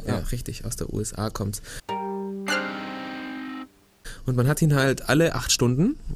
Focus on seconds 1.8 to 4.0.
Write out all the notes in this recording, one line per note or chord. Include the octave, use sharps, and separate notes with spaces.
G3 A#4
C4 D4 D#4 G#4 C5 F6 F#6 C7